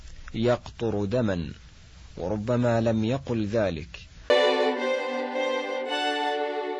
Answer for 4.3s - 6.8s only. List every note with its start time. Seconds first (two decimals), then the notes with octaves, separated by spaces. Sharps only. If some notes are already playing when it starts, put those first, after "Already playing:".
Already playing: C4 F#4 A4 B4 D5
4.78 B3 D4 G4 C5
5.33 C5
5.88 D4 F#4 A4 F#5 A5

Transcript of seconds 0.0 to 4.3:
يقطر دما وربما لم يقل ذلك.